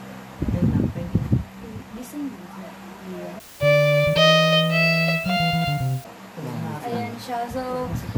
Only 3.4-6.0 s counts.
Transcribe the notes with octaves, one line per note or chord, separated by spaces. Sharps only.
D3 D5
D#3
E3 D#5
E5
F#3 F5
E3
E3
D3
C3